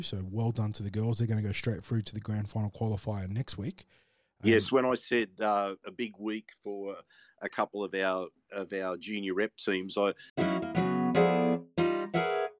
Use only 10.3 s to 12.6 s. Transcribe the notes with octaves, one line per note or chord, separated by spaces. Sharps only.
F#3 A#3 C#4 D#4 E4 F#4
A#3
C#3 F#3 B3
F3 B3 E4 G#4 A4 D5
G3 D#4 F4
G#4 A#4 B4 C#5 E5 F#5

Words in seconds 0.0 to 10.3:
So well done to the girls. They're going to go straight through to the grand final qualifier next week. Um, yes, when I said uh, a big week for a couple of our of our junior rep teams, I,